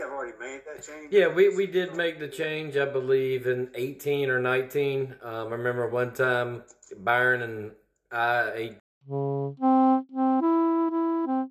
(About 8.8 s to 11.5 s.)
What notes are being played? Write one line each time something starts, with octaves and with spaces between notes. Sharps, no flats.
C#3
C4
C4
E4
E4
C4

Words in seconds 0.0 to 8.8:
have already made that change. yeah, we, we did make the change, I believe, in 18 or 19. Um, I remember one time Byron and I ate